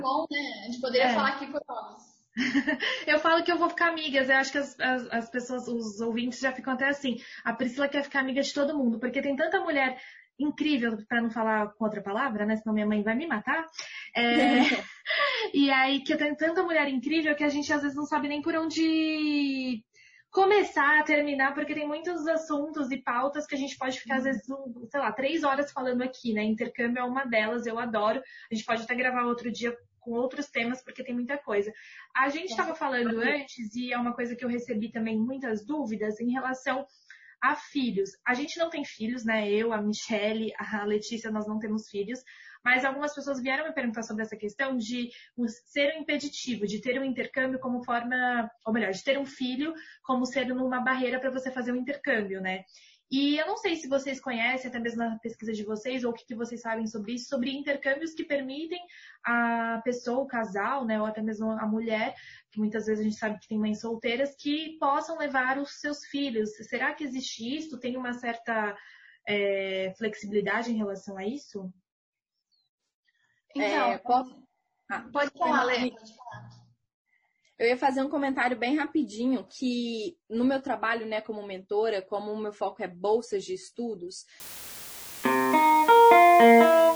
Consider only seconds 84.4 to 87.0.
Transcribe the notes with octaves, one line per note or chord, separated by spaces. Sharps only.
C3
D#4
A#4
F4
A#3
E4